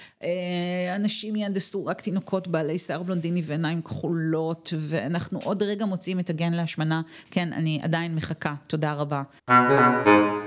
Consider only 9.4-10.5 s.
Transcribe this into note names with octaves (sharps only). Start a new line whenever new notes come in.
B2
C#3
B2
G#2